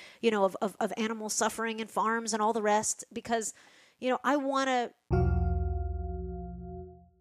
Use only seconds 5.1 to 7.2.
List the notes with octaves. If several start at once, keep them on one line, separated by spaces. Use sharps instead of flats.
B1 E2 F3 F#4 F5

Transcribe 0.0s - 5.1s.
you know, of, of, of animal suffering in farms and all the rest, because, you know, I want to